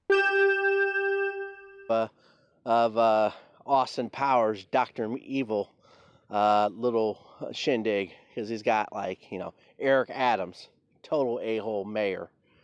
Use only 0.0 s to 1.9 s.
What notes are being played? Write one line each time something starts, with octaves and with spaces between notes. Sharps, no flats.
G4 G6 E7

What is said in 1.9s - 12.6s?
uh, of uh, Austin Powers, Doctor Evil, uh, little shindig because he's got like you know Eric Adams, total a hole mayor.